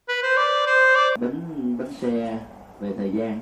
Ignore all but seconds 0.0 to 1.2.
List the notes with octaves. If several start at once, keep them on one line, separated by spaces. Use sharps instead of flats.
B4
C5
D5
C5
D5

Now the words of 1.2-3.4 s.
bánh bánh xe về thời gian